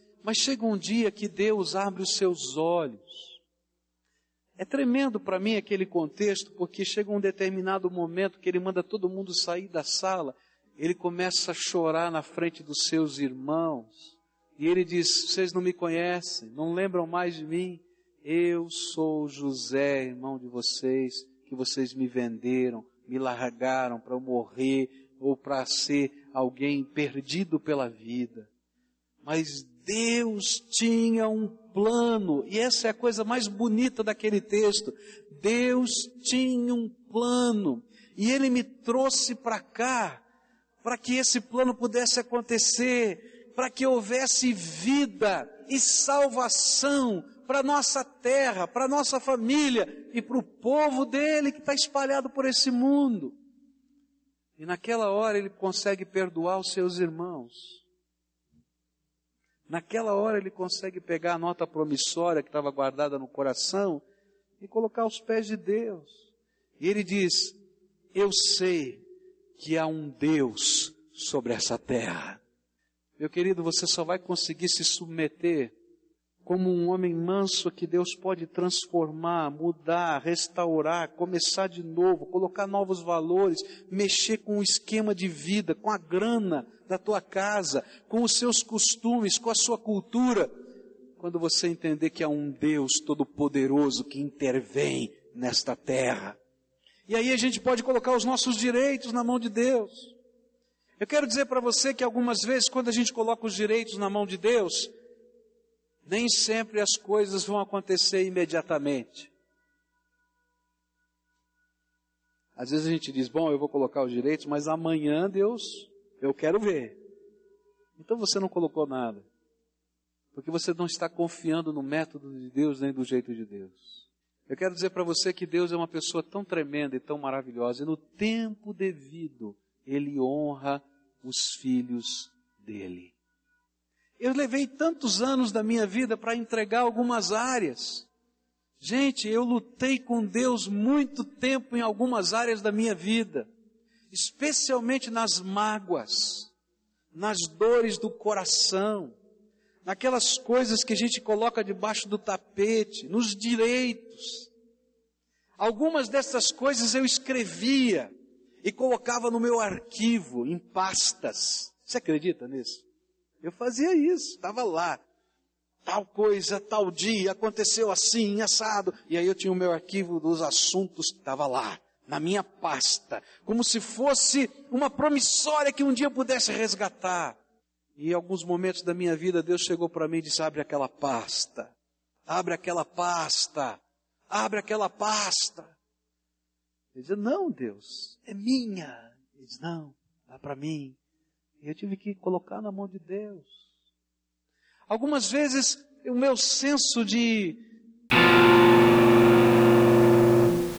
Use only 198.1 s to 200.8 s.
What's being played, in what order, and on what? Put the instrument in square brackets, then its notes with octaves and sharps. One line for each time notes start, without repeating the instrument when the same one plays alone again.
[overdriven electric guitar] B2 F3